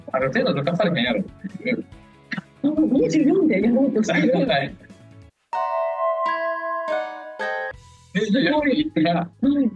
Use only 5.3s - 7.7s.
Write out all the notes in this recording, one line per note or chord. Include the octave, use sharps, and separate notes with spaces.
D5 E5 F#5 A#5 C6
E4 B5 G#6
D#4 D5 F#5
A4 C5 D#5 G5 G#6 A#6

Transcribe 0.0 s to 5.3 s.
ある程度抜かされへんやろっていう、24でやろうとしてる。はい